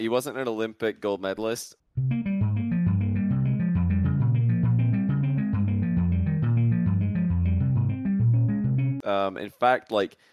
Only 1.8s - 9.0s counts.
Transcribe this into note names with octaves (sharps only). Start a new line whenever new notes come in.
C3
A#3
G3
G#2
A#3
F3
G2
A#3
G3
C3
G#3
F3
F2
G3
C#3
A#2
A#3
F3
A#2
C4
G3
C#3
C4
G#3
G2
A#3
F3
F2
G3
D#3
A#2
A#3
F3
G2
G#3
F3
F2
G3
C3
G#2
C4
G3
A#2
C#4
G#3
C3
C#4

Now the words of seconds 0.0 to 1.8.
He wasn't an Olympic gold medalist.